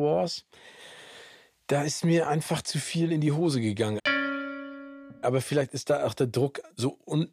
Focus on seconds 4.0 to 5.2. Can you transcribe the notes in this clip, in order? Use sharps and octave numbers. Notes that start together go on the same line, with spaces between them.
C#4 D5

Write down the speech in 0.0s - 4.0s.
Wars, da ist mir einfach zu viel in die Hose gegangen.